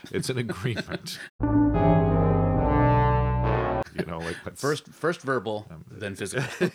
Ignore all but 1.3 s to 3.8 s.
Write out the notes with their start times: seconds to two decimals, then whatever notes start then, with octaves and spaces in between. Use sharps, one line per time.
1.40 A1 D4
1.74 G1 C3 E3 C#4 G#4
2.08 D#2 D#3 C4
2.54 B1 B2 D3
3.42 G#1 A2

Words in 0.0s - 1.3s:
It's an agreement.